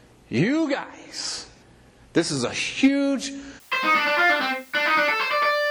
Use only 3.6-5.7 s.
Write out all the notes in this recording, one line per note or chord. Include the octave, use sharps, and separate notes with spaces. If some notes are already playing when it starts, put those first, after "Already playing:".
C5
D#4
D4
D4
F4
D4
C4
D4
D#4
D4
A4
C5
D5
D5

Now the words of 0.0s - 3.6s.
You guys. This is a huge